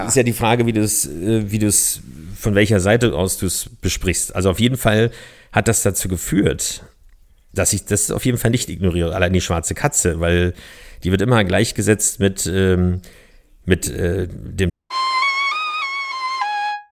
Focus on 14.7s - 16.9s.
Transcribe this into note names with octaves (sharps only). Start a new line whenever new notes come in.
C6
C#6
D#6
C#6
C6
G#5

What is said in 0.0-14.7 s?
ist ja die Frage, wie du es, äh, wie du es, von welcher Seite aus du es besprichst. Also auf jeden Fall hat das dazu geführt, dass ich das auf jeden Fall nicht ignoriere, allein die schwarze Katze, weil die wird immer gleichgesetzt mit, ähm, mit äh, dem